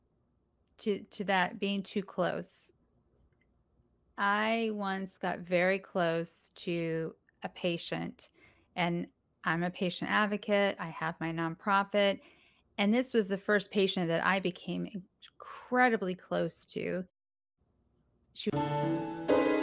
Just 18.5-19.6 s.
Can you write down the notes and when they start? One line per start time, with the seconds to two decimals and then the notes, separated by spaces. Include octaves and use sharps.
18.52 D3 A5
18.83 E3
19.28 C#4 D#4 G#4 A4 B4 C5